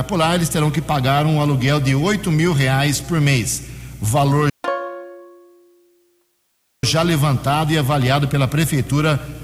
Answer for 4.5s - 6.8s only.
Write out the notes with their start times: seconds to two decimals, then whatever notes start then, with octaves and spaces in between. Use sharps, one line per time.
4.64 F4 C#5